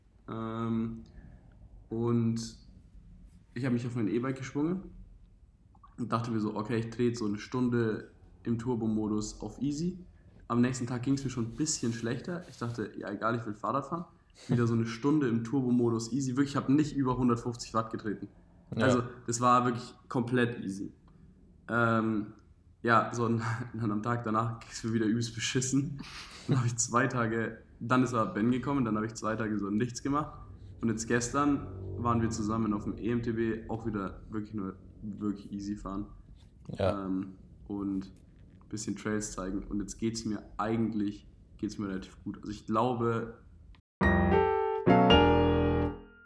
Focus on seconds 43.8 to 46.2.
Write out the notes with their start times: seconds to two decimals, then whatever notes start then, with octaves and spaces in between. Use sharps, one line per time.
44.01 C2 F2 A#6
44.31 G4 A4
44.86 B2 F#3 C#4 A4 F5
45.10 E1 D4 A#4 G#5 F6 F7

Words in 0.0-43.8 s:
Ähm, und ich habe mich auf mein E-Bike geschwungen und dachte mir so, okay, ich drehe so eine Stunde im Turbo-Modus auf easy. Am nächsten Tag ging es mir schon ein bisschen schlechter. Ich dachte, ja egal, ich will Fahrrad fahren. Wieder so eine Stunde im Turbo-Modus easy. Wirklich, ich habe nicht über 150 Watt getreten. Ja. Also das war wirklich komplett easy. Ähm, ja, so und dann am Tag danach ging es mir wieder übelst beschissen. Dann habe ich zwei Tage, dann ist aber Ben gekommen, dann habe ich zwei Tage so nichts gemacht. Und jetzt gestern waren wir zusammen auf dem EMTB auch wieder wirklich nur wirklich easy fahren. Ja. Ähm, und ein bisschen Trails zeigen. Und jetzt geht es mir eigentlich geht's mir relativ gut. Also ich glaube,